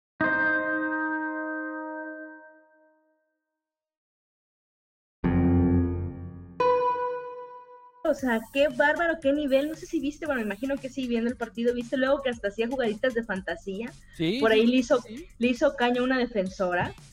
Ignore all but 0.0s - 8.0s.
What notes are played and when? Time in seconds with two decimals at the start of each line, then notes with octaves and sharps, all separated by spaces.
0.21 D#4 C5
5.24 F#1 F2
6.60 B4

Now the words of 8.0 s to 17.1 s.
O sea, qué bárbaro, qué nivel. No sé si viste, bueno, me imagino que sí, viendo el partido, viste luego que hasta hacía jugaditas de fantasía. Sí. Por ahí le hizo, le hizo caño a una defensora.